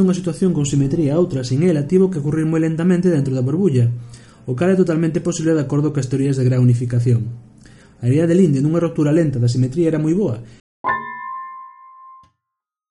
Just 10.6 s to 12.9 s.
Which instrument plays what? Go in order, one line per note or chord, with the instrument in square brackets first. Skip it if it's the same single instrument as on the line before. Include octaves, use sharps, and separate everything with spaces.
[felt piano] B5 C6 A6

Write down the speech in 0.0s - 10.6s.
dunha situación con simetría a outra sin ela tivo que ocurrir moi lentamente dentro da burbulla, o cal é totalmente posible de acordo coas teorías de gran unificación. A idea de Linde dunha ruptura lenta da simetría era moi boa,